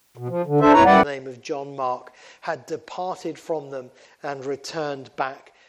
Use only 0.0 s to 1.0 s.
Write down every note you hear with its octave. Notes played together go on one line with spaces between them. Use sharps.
B2
F3
D3
D4 A4 C5 E5
F2 A#2 E4 B4 C#5 A#5
F#2 G3 E4 B4 D5 F#5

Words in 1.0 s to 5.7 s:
name of John Mark, had departed from them and returned back